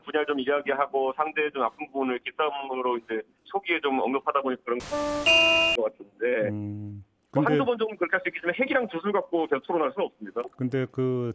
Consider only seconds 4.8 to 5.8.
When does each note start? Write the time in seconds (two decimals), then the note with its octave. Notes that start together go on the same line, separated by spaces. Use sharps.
4.92 D4
5.26 E4 D#7 F7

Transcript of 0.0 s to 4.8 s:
분야를 좀 이야기하고 상대의 좀 아픈 부분을 기싸움으로 이제 초기에 좀 언급하다 보니 그런